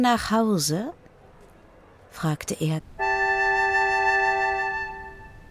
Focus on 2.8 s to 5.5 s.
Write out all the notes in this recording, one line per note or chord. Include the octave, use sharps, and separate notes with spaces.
G4 E5 A5